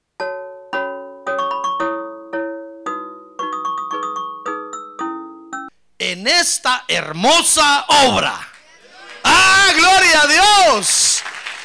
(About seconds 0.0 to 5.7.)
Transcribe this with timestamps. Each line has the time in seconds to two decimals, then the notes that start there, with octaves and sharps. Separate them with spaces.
0.20 F#4 A4 C#5 A5
0.73 C#4 F#4 A4 C#5 B5
1.26 C#4 F#4 A4 C#5 D#6
1.38 C#6
1.51 B5
1.64 C#6
1.80 E4 A4 C#5 D#6
2.33 E4 A4 C#5
2.86 D#4 F#4 B4 D#6
3.39 D#4 F#4 B4 C#6
3.53 D#6
3.65 C#6
3.78 D#6
3.91 D#4 G#4 B4 C#6
4.03 D#6
4.16 C#6
4.46 D#4 G#4 B4 D#6
4.73 E6
4.99 C#4 E4 A4 D#6
5.53 C#4 E6